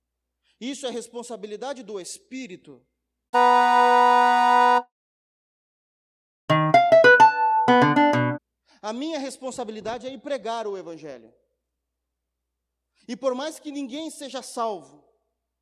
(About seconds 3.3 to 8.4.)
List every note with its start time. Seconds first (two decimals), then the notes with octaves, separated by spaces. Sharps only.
3.34 B3 B4 A#5
6.49 D#3
6.74 F5
6.92 E5
7.04 B4
7.20 A5
7.68 B3
7.82 D3
7.96 D4
8.13 B2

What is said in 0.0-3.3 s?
Isso é responsabilidade do Espírito.